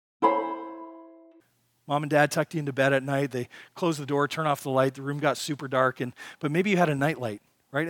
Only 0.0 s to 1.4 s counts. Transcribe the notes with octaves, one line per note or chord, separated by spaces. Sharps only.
E4 C5 C#5 B5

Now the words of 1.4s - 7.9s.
mom and dad tucked you into bed at night, they closed the door, turned off the light, the room got super dark, and, but maybe you had a nightlight right?